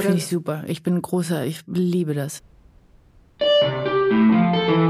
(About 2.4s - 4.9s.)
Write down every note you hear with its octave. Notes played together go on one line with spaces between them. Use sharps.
D5
C3
G4
A2
F3
A4
E3